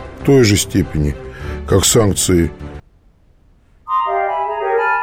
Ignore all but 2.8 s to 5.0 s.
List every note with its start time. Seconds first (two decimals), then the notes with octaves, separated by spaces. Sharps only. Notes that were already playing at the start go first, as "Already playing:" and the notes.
3.88 A#5 C6 D6 D#6
4.07 G4 D5 D#5 F5
4.26 E5 G#5 B5
4.47 G#4 A#5
4.62 G4 G#4 A#4 C#5
4.76 G#5 A5 B5 F6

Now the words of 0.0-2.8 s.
в той же степени, как санкции